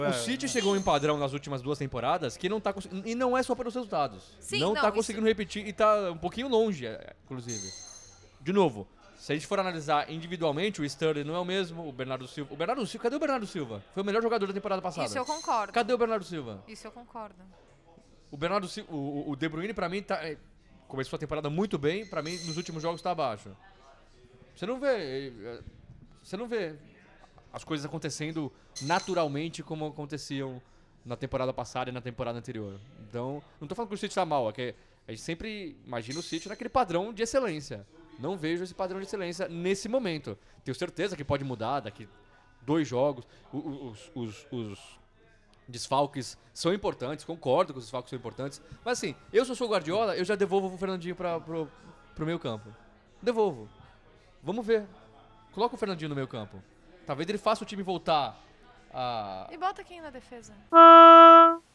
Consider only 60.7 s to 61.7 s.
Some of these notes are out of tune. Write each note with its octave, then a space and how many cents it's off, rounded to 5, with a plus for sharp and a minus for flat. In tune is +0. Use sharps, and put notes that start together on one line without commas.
E4 +10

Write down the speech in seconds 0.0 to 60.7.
O, é. City chegou em padrão nas últimas duas temporadas que não tá E não é só pelos resultados. Sim, não, não, tá isso- conseguindo repetir e tá um pouquinho longe, é, inclusive. De novo, se a gente for analisar individualmente, o Sterling não é o mesmo, o Bernardo Silva. O Bernardo Silva, cadê o Bernardo Silva? Foi o melhor jogador da temporada passada. Isso eu concordo. Cadê o Bernardo Silva? Isso eu concordo. O Bernardo Silva, o, o De Bruyne pra mim tá é, começou a temporada muito bem, pra mim nos últimos jogos tá abaixo. Você não vê, é, você não vê as coisas acontecendo naturalmente como aconteciam na temporada passada e na temporada anterior. Então, não tô falando que o City tá mal, é que a gente sempre imagina o City naquele padrão de excelência. Não vejo esse padrão de excelência nesse momento. Tenho certeza que pode mudar daqui dois jogos. O- o- Os, os, os desfalques são importantes, concordo que os desfalques são importantes. Mas assim, eu se eu sou o Guardiola, eu já devolvo o Fernandinho pra, pro, pro meio campo. Devolvo. Vamos ver. Coloca o Fernandinho no meio campo. Talvez ele faça o time voltar a... E bota quem na defesa?